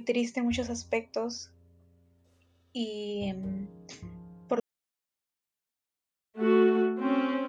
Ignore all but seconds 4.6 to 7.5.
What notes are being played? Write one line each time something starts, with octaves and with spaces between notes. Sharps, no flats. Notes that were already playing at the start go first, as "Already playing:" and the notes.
A3 F#4
C4 C#4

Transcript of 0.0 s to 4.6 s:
triste en muchos aspectos. Y por